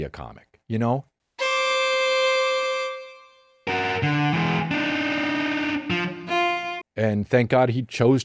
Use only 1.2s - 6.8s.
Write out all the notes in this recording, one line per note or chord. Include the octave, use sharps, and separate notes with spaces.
C5 D6
F#4 A#4
D3
E3 G#3
D4 D#4
F3
F4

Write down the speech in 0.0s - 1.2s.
a comic you know?